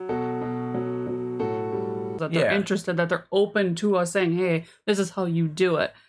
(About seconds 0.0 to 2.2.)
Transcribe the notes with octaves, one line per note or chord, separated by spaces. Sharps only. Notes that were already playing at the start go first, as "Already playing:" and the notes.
Already playing: F#3
B2 F#4 A4
B2
F#3
F#3
A2 F#4 A4
G3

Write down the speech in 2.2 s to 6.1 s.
That they're Yeah. interested. That they're open to us saying, "Hey, this is how you do it."